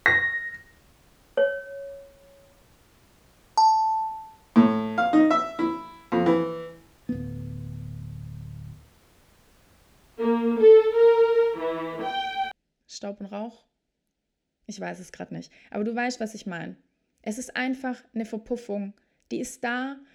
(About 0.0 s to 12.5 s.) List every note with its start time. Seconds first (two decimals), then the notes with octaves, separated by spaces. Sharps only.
0.06 A#6
1.37 C#5
3.58 A5
4.56 A2
4.98 F5
5.13 D#4
5.30 E5
5.59 E4
6.12 F2
6.26 E3
7.09 D1 B3
10.19 A#3
10.59 A4
10.95 A#4
11.58 E3
12.03 G5